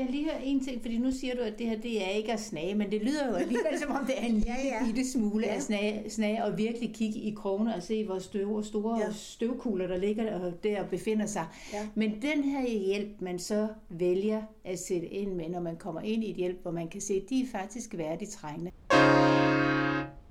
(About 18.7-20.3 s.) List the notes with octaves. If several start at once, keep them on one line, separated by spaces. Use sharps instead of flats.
C#3 D#4 F4 C5 C#5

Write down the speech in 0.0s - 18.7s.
jeg lige høre en ting, fordi nu siger du, at det her det er ikke at snage, men det lyder jo alligevel som om det er en lille ja, ja. bitte smule ja. at snage, snage og virkelig kigge i krogene og se, hvor støv, store ja. støvkugler der ligger og der befinder sig. Ja. Men den her hjælp, man så vælger at sætte ind med, når man kommer ind i et hjælp, hvor man kan se, at de er faktisk værdigt trængende.